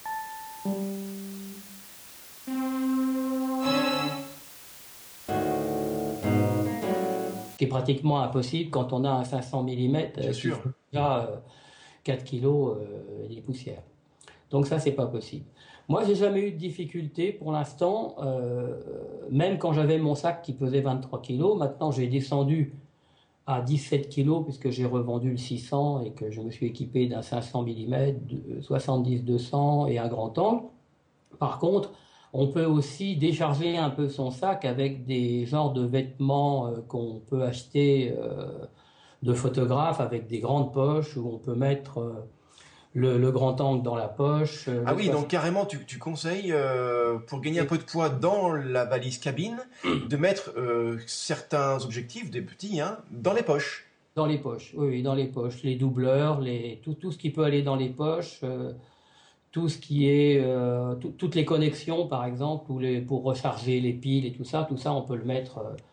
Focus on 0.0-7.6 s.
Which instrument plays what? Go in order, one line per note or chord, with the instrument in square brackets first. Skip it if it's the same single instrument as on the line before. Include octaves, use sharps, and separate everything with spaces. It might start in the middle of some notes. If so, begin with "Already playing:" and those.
[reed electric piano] A5
G3
[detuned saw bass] C4
[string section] D3 C#4 E6
[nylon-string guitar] D2 A2 D#3 F#4
G#2 B2 C#4 D#4
A#3
A2 F#3 G3 A#3 C#4 F#4